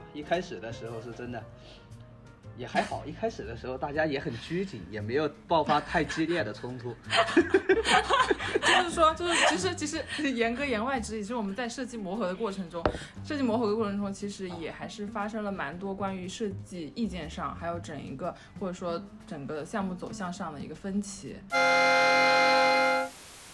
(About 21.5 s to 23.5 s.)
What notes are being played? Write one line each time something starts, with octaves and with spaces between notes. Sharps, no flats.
C4 F5 G#5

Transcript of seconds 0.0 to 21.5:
一开始的时候是真的也还好，一开始的时候大家也很拘谨，也没有爆发太激烈的冲突。就是说，就是其实其实言歌言外之意，其实我们在设计磨合的过程中，设计磨合的过程中，其实也还是发生了蛮多关于设计意见上，还有整一个或者说整个项目走向上的一个分歧。